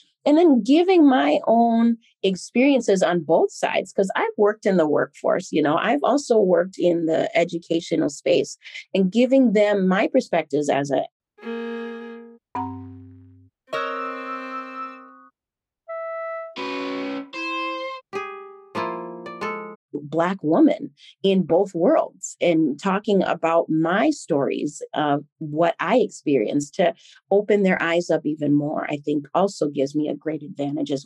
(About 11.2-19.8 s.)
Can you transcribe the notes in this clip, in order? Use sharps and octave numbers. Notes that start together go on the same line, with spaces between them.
A#3 G#4
G2 C4 F#5 A#5
C4 A#4 C#5 D#5 C#6 D#6 E6 F#6
E5
C#4 F#4 B4
E4 C5
G4 G#4
F3 A#3 E4 F4
D5
G#3 A4